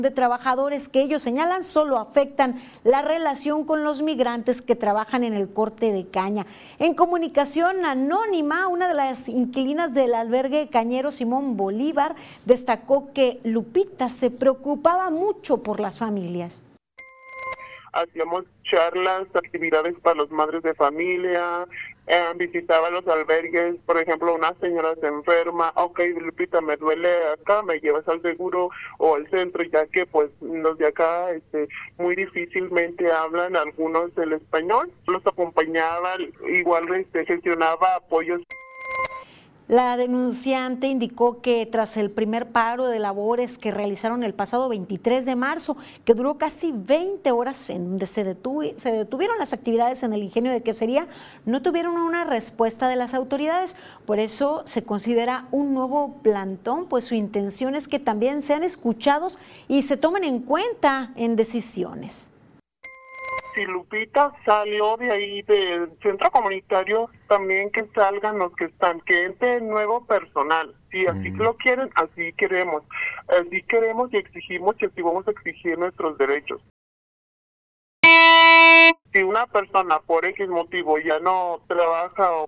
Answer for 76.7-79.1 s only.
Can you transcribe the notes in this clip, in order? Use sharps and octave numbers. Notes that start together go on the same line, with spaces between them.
E4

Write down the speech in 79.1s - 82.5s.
Si una persona por X motivo ya no trabaja,